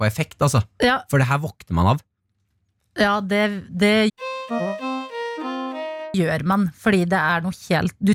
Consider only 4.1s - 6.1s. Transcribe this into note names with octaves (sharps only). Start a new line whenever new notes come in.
C5
A#3 D#5
F3
G3
C4 C5
A#4
D#4
C4 F4
D#4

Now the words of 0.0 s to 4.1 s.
effekt, altså. Ja, For det her våkner man av. ja det, det